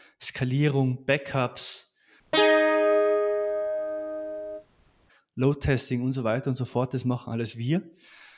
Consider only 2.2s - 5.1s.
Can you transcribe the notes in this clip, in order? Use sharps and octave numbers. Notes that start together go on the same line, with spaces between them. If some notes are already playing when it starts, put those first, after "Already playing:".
D#4 G#4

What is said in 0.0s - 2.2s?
Skalierung, Backups,